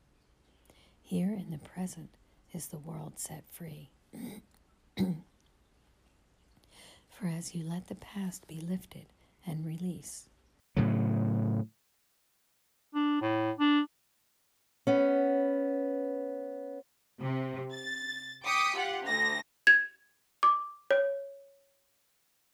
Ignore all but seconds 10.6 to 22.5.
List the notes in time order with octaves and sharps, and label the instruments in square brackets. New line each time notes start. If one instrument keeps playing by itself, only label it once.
[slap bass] A2 C#3 F#3
[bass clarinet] D4
A2
D4
[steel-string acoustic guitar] B3 C#4
[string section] C3
A6
G5 D6 D#6 B6 C#7
F4 G4 F#5
D2 A#6
[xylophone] G#6
D6
C#5